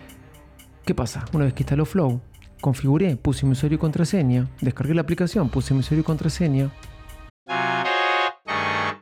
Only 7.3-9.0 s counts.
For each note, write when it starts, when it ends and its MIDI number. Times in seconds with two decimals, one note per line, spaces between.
7.49 7.82 48
7.49 7.82 54
7.49 7.82 65
7.49 7.82 80
7.84 8.27 65
7.84 8.27 66
7.84 8.27 68
7.84 8.27 72
7.84 8.27 73
7.84 8.27 75
8.48 8.90 43
8.48 8.90 51
8.48 8.90 57
8.48 8.90 68
8.48 8.90 75
8.48 8.90 85